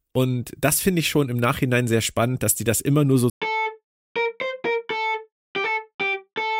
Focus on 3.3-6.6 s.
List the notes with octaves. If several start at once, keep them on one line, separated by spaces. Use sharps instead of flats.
A4
A#4
C5
A#4
A4
G4
A4
G4
A4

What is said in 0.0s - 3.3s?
Und das finde ich schon im Nachhinein sehr spannend, dass die das immer nur so